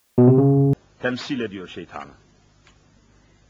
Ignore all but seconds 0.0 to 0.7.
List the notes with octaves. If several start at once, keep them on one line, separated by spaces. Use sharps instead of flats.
B2
C3
C#3